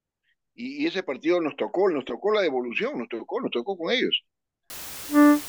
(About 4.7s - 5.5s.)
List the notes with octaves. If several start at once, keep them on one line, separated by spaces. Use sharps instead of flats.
D4